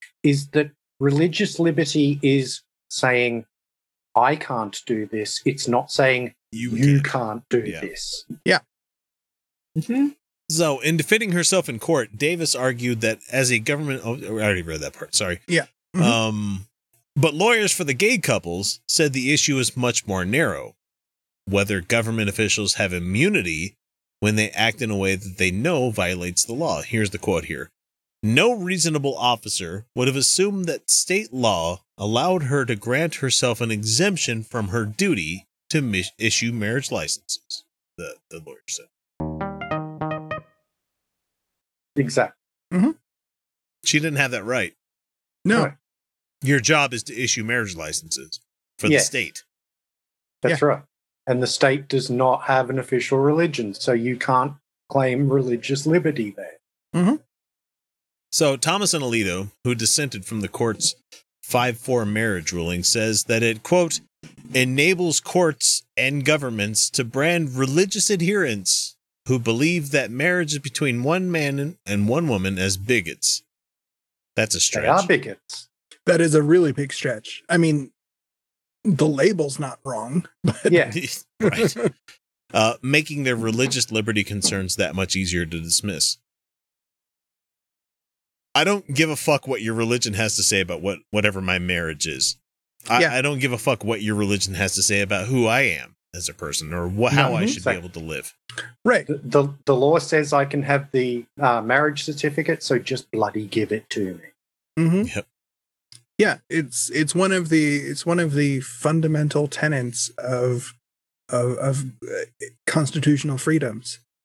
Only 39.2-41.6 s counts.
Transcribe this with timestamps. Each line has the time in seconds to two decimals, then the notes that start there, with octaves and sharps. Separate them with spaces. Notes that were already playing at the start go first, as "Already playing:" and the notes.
Already playing: D#2
39.41 G3
39.61 F5
39.71 D#3 D#5
40.01 D#3
40.11 D#5
40.31 D#5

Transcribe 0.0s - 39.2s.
is that religious liberty is saying I can't do this. It's not saying you, you can't do this. Yeah. this. So, in defending herself in court, Davis argued that as a government, oh, I already read that part. Sorry. Yeah. Mhm. Um, but lawyers for the gay couples said the issue is much more narrow. Whether government officials have immunity when they act in a way that they know violates the law. Here's the quote here. No reasonable officer would have assumed that state law allowed her to grant herself an exemption from her duty to mi- issue marriage licenses. The the lawyer said